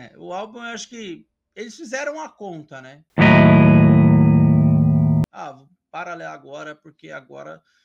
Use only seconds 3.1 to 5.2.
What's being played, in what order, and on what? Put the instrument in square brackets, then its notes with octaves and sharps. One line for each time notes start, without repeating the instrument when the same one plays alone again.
[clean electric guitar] D#2 A2 F#3 E4 D#5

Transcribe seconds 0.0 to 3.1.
o álbum eu acho que eles fizeram a conta, né?